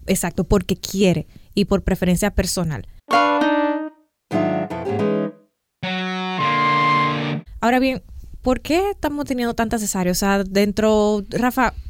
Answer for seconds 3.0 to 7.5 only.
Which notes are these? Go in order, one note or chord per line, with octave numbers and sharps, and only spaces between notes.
D4 B4 F5 C#6
D#4
G#2 D#3 F#3 D4 F4 E5
F2 B2 E4 A4
G#2 A#3 C#4 G4
E3 G#3 C#4 D#4
F#3
D3 A#3 C6